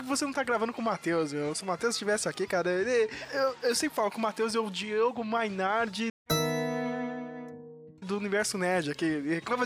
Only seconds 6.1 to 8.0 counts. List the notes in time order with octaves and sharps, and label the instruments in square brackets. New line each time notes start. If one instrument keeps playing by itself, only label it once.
[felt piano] D#3 [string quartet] B3 [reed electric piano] A#4 [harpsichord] E5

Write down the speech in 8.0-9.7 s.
do universo nerd. Ele reclama